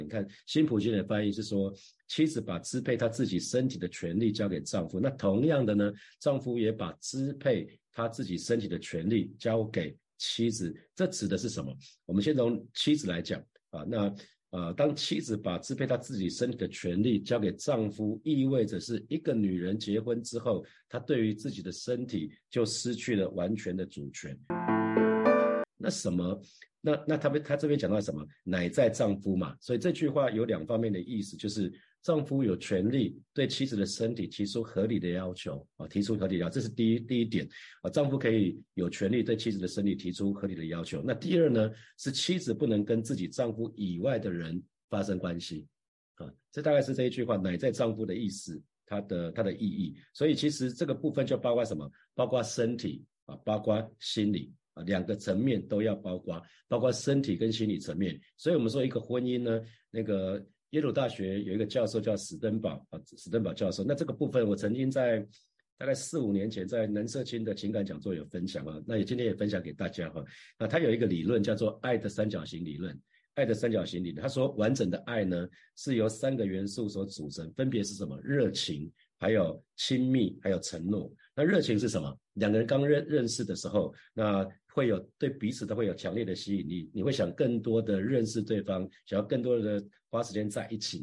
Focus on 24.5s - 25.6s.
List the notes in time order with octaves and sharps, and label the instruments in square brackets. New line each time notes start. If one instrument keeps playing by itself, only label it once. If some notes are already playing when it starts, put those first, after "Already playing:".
Already playing: [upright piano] A2 F3
A2
A3
B3 D5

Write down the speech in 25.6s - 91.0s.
那什么？那那他们他这边讲到什么？乃在丈夫嘛。所以这句话有两方面的意思，就是丈夫有权利对妻子的身体提出合理的要求啊，提出合理要求，这是第一第一点啊，丈夫可以有权利对妻子的身体提出合理的要求。那第二呢，是妻子不能跟自己丈夫以外的人。发生关系啊，这大概是这一句话乃在丈夫的意思，它的它的意义。所以其实这个部分就包括什么？包括身体啊，包括心理啊，两个层面都要包括，包括身体跟心理层面。所以我们说一个婚姻呢，那个耶鲁大学有一个教授叫史登堡啊，史登堡教授。那这个部分我曾经在大概四五年前在南社青的情感讲座有分享啊，那也今天也分享给大家哈。那他有一个理论叫做爱的三角形理论。爱的三角形理论，他说完整的爱呢是由三个元素所组成，分别是什么？热情，还有亲密，还有承诺。那热情是什么？两个人刚认认识的时候，那会有对彼此都会有强烈的吸引力，你会想更多的认识对方，想要更多的花时间在一起。